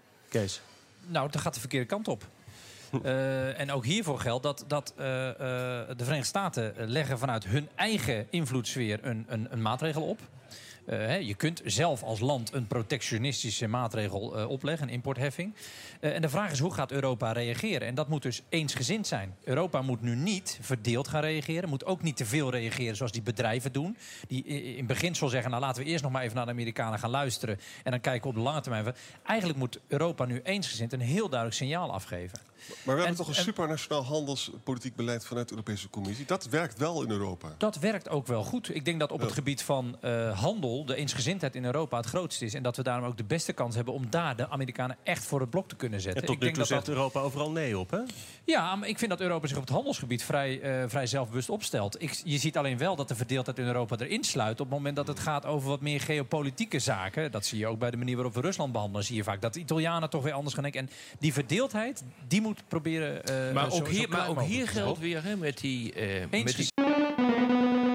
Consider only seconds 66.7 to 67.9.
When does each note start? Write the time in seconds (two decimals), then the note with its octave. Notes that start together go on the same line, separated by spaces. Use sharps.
66.78 C#4
66.87 D4
67.18 B3
67.29 A#3
67.38 B3
67.49 B3